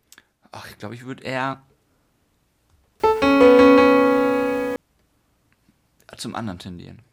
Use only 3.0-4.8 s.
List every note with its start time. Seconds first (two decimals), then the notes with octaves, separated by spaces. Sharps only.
3.03 A4
3.22 C#4
3.41 B3
3.59 C#4
3.78 C#4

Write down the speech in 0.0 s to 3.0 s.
Ach, ich glaube, ich würde eher